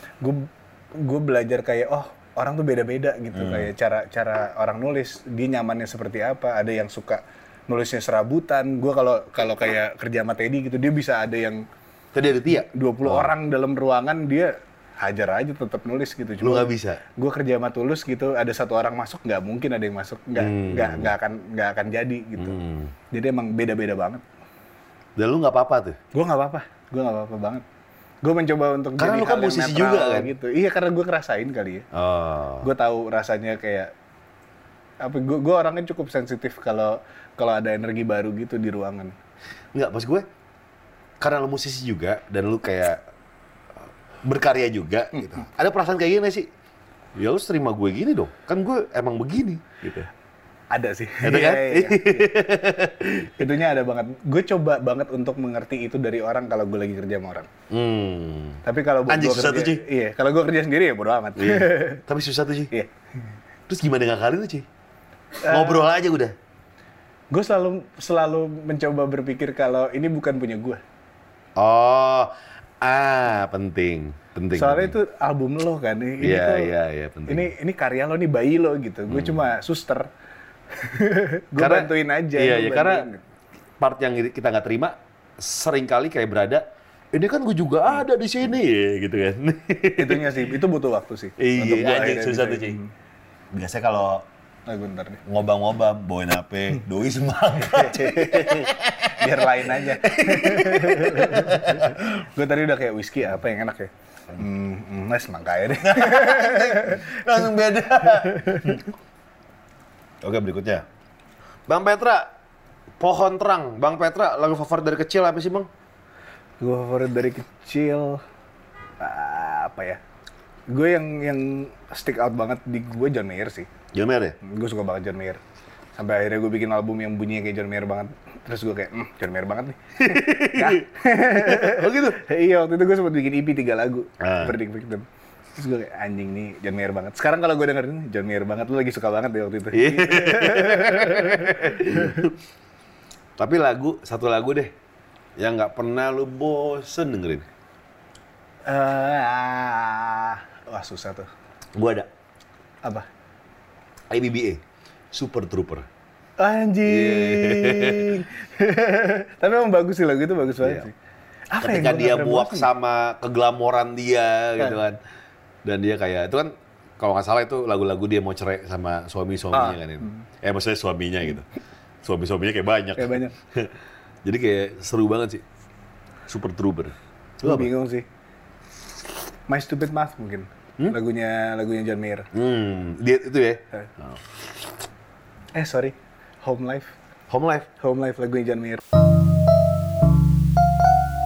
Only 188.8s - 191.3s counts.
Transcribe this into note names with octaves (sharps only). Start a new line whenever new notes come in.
F#2 C#3 E3 D#5
E5
C#2 C#3 E3
F5
F5
F#5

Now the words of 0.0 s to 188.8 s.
gue gue belajar kayak oh orang tuh beda-beda gitu kayak cara cara orang nulis dia nyamannya seperti apa. Ada yang suka nulisnya serabutan. Gue kalau kalau kayak kerja sama Teddy gitu dia bisa ada yang Tadi ada Tia? 20 orang dalam ruangan dia hajar aja tetap nulis gitu. Lu nggak bisa? Gue kerja sama Tulus gitu, ada satu orang masuk nggak mungkin ada yang masuk nggak nggak nggak akan nggak akan jadi gitu. Hmm. Jadi emang beda-beda banget. Dan lu nggak apa-apa tuh? Gue nggak apa-apa, gue nggak apa-apa banget. Gue mencoba untuk Karena jadi lu kan musisi juga kan? gitu. Iya karena gue ngerasain kali ya. Oh. Gue tahu rasanya kayak Apa gue orangnya cukup sensitif kalau kalau ada energi baru gitu di ruangan. Enggak, maksud gue karena lu musisi juga dan lu kayak berkarya juga gitu. Ada perasaan kayak gini sih? Ya lu terima gue gini dong. Kan gue emang begini gitu. Ada sih. Ada kan? Iya, iya, iya. Itunya ada banget. Gue coba banget untuk mengerti itu dari orang kalau gue lagi kerja sama orang. Hmm. Tapi kalau gue kerja, tuh, iya. Kalau gue kerja sendiri ya bodo amat. Iya. Tapi susah tuh sih. Iya. Terus gimana ngakalin tuh, Ci? Ngobrol aja udah. Gue selalu selalu mencoba berpikir kalau ini bukan punya gue. Oh, ah penting, penting. Soalnya penting. itu album lo kan. Ini Iya, tuh, iya, iya, penting. Hmm. Ini ini karya lo nih bayi lo gitu. Gue cuma suster. gue bantuin aja. Iya, iya, karena part yang kita nggak terima sering kali kayak berada. Ini kan gue juga ada di sini, gitu kan. itunya sih, itu butuh waktu sih. Iya, anjing, akhirnya susah tuh, Ci. Hmm. Biasanya kalau Ah, bentar nih. ngobam-ngobam, bawain HP, doi semangat. Biar lain aja. gue tadi udah kayak whisky apa yang enak ya? Hmm, hmm nah semangka ya deh. Langsung beda. Oke, berikutnya. Bang Petra, pohon terang. Bang Petra, lagu favorit dari kecil apa sih bang? gue favorit dari kecil ah, apa ya? Gue yang yang stick out banget di gue John Mayer sih. John Mayer ya? Gue suka banget John Mayer. Sampai akhirnya gue bikin album yang bunyinya kayak John Mayer banget. Terus gue kayak, hmm, John Mayer banget nih. Oh gitu? iya, waktu itu gue sempat bikin EP tiga lagu. Ah. Verdict Victim. Terus gue kayak, anjing nih, John Mayer banget. Sekarang kalau gue dengerin, John Mayer banget. Lu lagi suka banget deh waktu itu. Iya. Tapi lagu, satu lagu deh. Yang nggak pernah lu bosen dengerin. Ah, wah susah tuh. Gua ada. Apa? IBBA. Super Trooper. Anjing. Tapi emang bagus sih lagu itu bagus banget Iya. sih. Apa Ketika dia muak sama keglamoran dia gitu kan. Dan dia kayak, itu kan kalau nggak salah itu lagu-lagu dia mau cerai sama suami-suaminya Ah, kan itu. Eh maksudnya suaminya gitu. Suami-suaminya kayak banyak. Kayak banyak. Jadi kayak seru banget sih. Super Trooper. Lu Gue bingung sih. My Stupid Math mungkin. Lagunya lagunya John Mayer. Hmm, dia itu ya. Eh. Eh sorry, Home Life. Home Life. Home Life lagunya John Mayer.